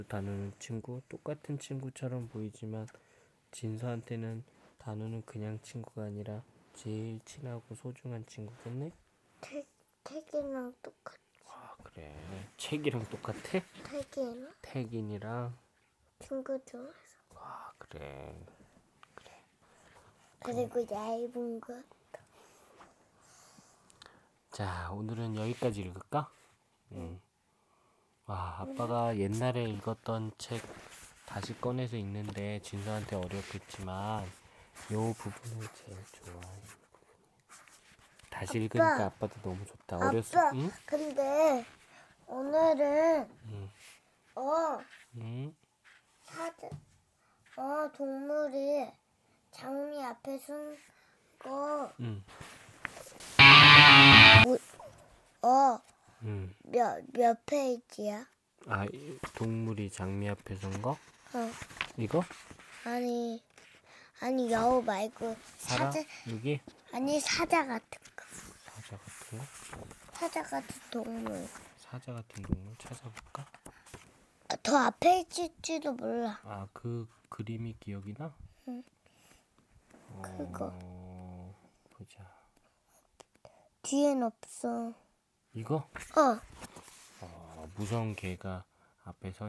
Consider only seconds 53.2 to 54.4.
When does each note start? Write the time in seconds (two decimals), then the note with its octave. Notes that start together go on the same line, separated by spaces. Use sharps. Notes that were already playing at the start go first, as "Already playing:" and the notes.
53.40 C#3
53.51 D3
53.64 D3
53.76 D3
53.88 C#3
54.13 A2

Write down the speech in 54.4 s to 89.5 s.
어, 응. 몇, 몇 페이지야? 아, 이 동물이 장미 앞에 선 거? 어, 이거? 아니, 아니, 여우 말고, 사라? 사자, 여기? 아니, 사자 같은 거. 사자 같은 거? 사자 같은 동물. 사자 같은 동물 찾아볼까? 아, 더 앞에 있을지도 몰라. 아, 그 그림이 기억이 나? 응. 그거. 어, 보자. 뒤엔 없어. 이거? 어, 어, 무서운 개가 앞에 서